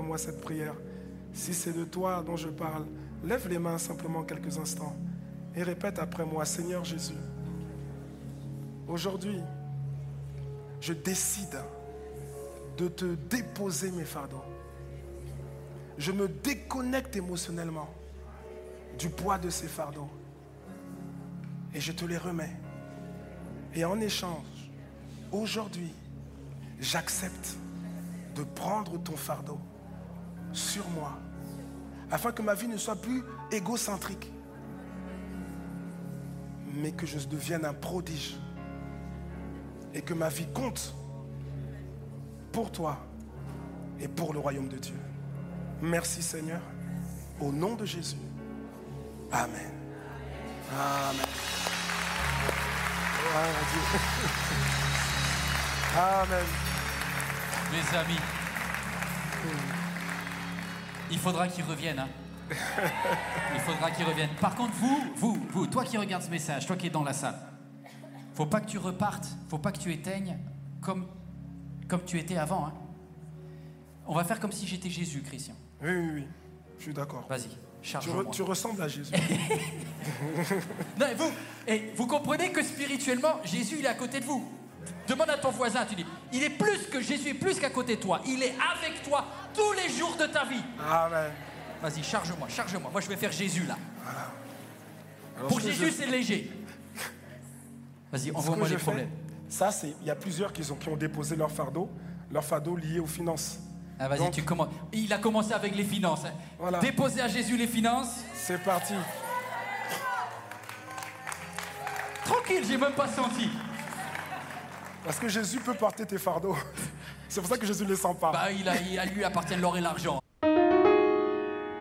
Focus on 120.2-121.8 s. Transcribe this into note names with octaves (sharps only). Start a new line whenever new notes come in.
D#4
F4
F#4
G#4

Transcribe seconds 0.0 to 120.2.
moi cette prière. Si c'est de toi dont je parle, lève les mains simplement quelques instants et répète après moi, Seigneur Jésus, aujourd'hui, je décide de te déposer mes fardeaux. Je me déconnecte émotionnellement du poids de ces fardeaux. Et je te les remets. Et en échange, aujourd'hui, j'accepte de prendre ton fardeau sur moi, afin que ma vie ne soit plus égocentrique, mais que je devienne un prodige et que ma vie compte pour toi et pour le royaume de Dieu. Merci Seigneur. Au nom de Jésus. Amen. Amen. Amen. Mes amis, il faudra qu'ils reviennent. Hein. Il faudra qu'ils reviennent. Par contre, vous, vous, vous, toi qui regardes ce message, toi qui es dans la salle, faut pas que tu repartes, faut pas que tu éteignes comme, comme tu étais avant. Hein. On va faire comme si j'étais Jésus, Christian. Oui, oui, oui. Je suis d'accord. Vas-y, charge tu, re, tu ressembles à Jésus. non, et vous, et vous comprenez que spirituellement, Jésus, il est à côté de vous. Demande à ton voisin, tu dis, il est plus que Jésus, plus qu'à côté de toi. Il est avec toi tous les jours de ta vie. Amen. Vas-y, charge-moi, charge-moi. Moi, je vais faire Jésus là. Voilà. Pour Jésus, je... c'est léger. Vas-y, envoie-moi les problèmes. Ça, c'est, il y a plusieurs qui ont, qui ont déposé leur fardeau, leur fardeau lié aux finances. Ah, vas-y, Donc, tu commences. Il a commencé avec les finances. Hein. Voilà. Déposer à Jésus les finances. C'est parti. Tranquille. j'ai même pas senti. Parce que Jésus peut porter tes fardeaux. C'est pour ça que Jésus ne les sent pas. Bah, il a, il a- lui appartient l'or et l'argent,